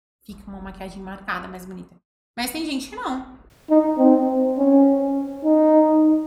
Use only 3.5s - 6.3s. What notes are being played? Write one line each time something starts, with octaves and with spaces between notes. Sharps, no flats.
D#4
C4
C#4
D#4